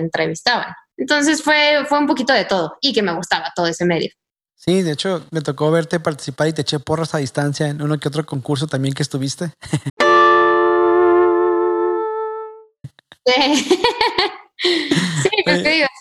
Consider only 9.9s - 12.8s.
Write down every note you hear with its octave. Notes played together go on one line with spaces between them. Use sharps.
F4 A4 D5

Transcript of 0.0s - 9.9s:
entrevistaban. Entonces fue, fue un poquito de todo y que me gustaba todo ese medio. Sí, de hecho, me tocó verte participar y te eché porras a distancia en uno que otro concurso también que estuviste.